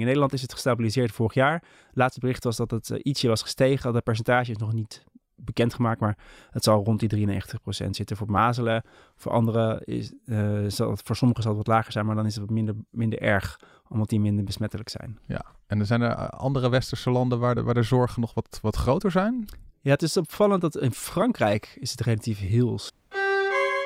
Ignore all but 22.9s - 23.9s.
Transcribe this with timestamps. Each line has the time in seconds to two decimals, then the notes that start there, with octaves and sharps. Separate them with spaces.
23.13 G4
23.52 C#5 C6